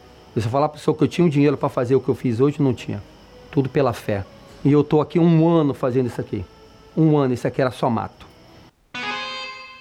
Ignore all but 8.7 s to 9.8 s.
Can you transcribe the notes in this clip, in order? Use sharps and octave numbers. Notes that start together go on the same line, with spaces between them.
B3
G#4
C5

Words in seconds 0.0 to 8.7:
Eu falar para pessoa que eu tinha um dinheiro para fazer o que eu fiz hoje, não tinha. Tudo pela fé. E eu estou aqui um ano fazendo isso aqui. Um ano, isso aqui era só mato.